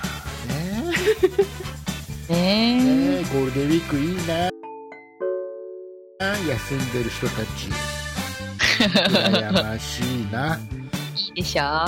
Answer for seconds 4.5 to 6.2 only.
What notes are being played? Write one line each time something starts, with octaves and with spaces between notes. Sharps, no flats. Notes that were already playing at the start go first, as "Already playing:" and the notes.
Already playing: C#4 E4 A4
A5
F#5
F#4 A4 C#5